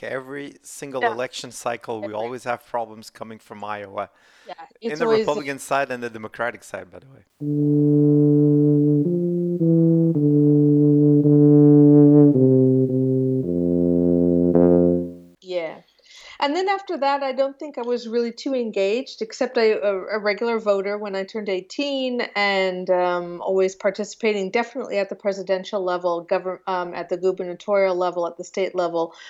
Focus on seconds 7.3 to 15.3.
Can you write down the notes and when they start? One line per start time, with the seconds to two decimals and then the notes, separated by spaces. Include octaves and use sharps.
7.41 D3
9.05 F3
9.59 E3
10.15 D3
11.24 D3
12.34 C3
12.89 C3
13.43 F2
14.54 F2